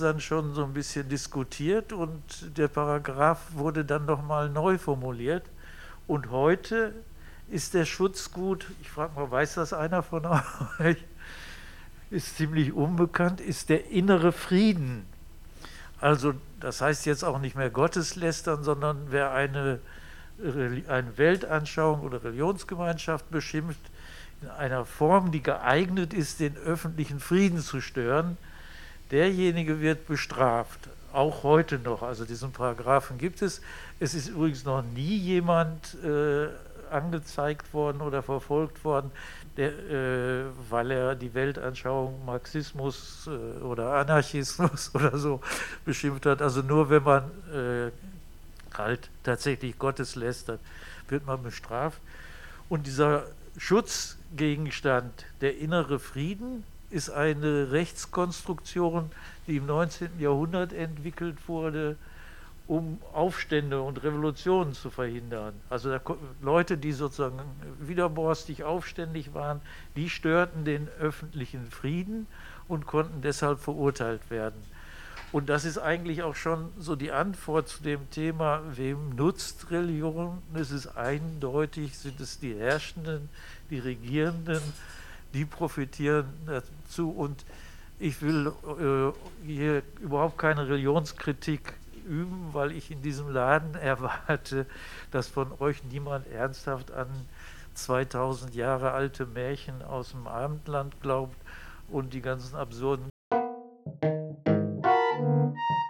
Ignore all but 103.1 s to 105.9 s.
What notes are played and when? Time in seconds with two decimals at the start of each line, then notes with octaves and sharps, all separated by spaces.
103.32 A#3 B3 B4
104.03 D#3
104.46 G#2 D#3 E3
104.84 F4 F#4 A#4 F#5 A5 B5
105.13 D3 A#3 B3
105.56 A#5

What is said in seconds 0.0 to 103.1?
dann schon so ein bisschen diskutiert und der Paragraph wurde dann nochmal neu formuliert. Und heute ist der Schutzgut, ich frage mal, weiß das einer von euch, ist ziemlich unbekannt, ist der innere Frieden. Also das heißt jetzt auch nicht mehr Gotteslästern, sondern wer eine, eine Weltanschauung oder Religionsgemeinschaft beschimpft, in einer Form, die geeignet ist, den öffentlichen Frieden zu stören, derjenige wird bestraft. Auch heute noch. Also diesen Paragraphen gibt es. Es ist übrigens noch nie jemand äh, angezeigt worden oder verfolgt worden, der, äh, weil er die Weltanschauung Marxismus äh, oder Anarchismus oder so beschimpft hat. Also nur wenn man halt tatsächlich Gottes lästert, wird man bestraft. Und dieser Schutzgegenstand, der innere Frieden, ist eine Rechtskonstruktion, die im 19. Jahrhundert entwickelt wurde, um Aufstände und Revolutionen zu verhindern. Also da, Leute, die sozusagen widerborstig aufständig waren, die störten den öffentlichen Frieden und konnten deshalb verurteilt werden. Und das ist eigentlich auch schon so die Antwort zu dem Thema, wem nutzt Religion? Es ist eindeutig, sind es die Herrschenden, die Regierenden, die profitieren dazu. Und ich will äh, hier überhaupt keine Religionskritik üben, weil ich in diesem Laden erwarte, dass von euch niemand ernsthaft an 2000 Jahre alte Märchen aus dem Abendland glaubt und die ganzen absurden